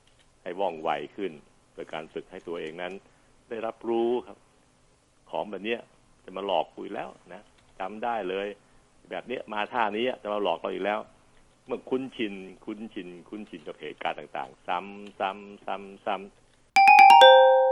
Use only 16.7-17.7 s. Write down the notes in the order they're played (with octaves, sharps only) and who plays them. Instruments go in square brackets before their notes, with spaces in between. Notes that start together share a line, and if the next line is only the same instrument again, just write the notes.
[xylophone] G5
G#5
G5
A#5
C5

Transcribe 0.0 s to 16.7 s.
ให้ว่องไวขึ้นโดยการฝึกให้ตัวเองนั้นได้รับรู้ครับของแบบนี้จะมาหลอกคุยแล้วนะจำได้เลยแบบนี้มาท่านี้จะมาหลอกเราอีกแล้วเมื่อคุ้นชิน คุ้นชิน คุ้นชินกับเหตุการณ์ต่าง ๆ ซ้ำซ้ำซ้ำซ้ำ